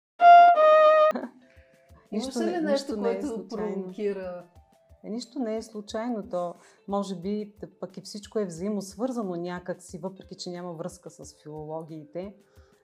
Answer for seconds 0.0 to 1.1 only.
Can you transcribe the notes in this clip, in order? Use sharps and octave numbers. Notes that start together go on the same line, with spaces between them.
F5
D#5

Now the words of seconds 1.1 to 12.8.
Имаше ли нещо, което е провокира е, нищо не е случайно, то може би пък и всичко е взаимосвързано някакси, въпреки че няма връзка с филологиите